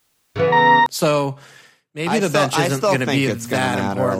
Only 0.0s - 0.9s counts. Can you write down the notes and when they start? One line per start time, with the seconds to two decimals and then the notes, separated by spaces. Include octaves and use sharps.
0.36 C#3 E3 B3
0.52 A#5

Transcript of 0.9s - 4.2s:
So maybe I the still, bench I isn't still going to think be that matter important.